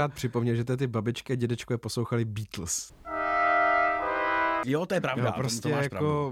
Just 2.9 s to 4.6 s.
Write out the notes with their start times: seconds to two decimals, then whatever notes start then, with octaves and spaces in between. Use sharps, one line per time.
3.08 D#4 G4 E5 F5
4.00 E4 G4 B4 C5 D#5